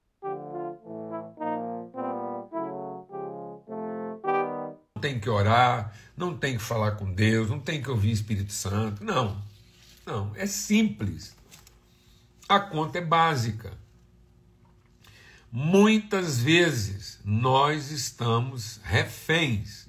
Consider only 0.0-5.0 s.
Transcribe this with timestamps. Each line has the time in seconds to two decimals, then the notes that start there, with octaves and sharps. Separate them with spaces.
0.23 D3 F3 A3 G4
0.53 F4
0.81 A2 E3 A3
1.09 E4
1.38 A#2 F3 A#3 D#4
1.95 A#2 G3 B3 C4
2.52 C#3 F#3 A3 E4
3.10 C#3 F3 G#3 G4
3.67 C3 F3 A3
4.24 D#3 G3 B3 G4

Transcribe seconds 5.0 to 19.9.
tem que orar, não tem que falar com Deus, não tem que ouvir Espírito Santo. Não. Não, é simples. A conta é básica. Muitas vezes nós estamos reféns,